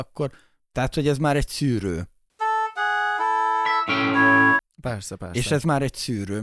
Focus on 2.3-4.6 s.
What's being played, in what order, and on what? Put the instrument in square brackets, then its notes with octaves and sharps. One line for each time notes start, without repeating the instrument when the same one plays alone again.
[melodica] A4
G#4 F#5
E4 A4
[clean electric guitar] E5
[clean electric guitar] A2 C#4 G5 [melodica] E5
[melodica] E4 C#5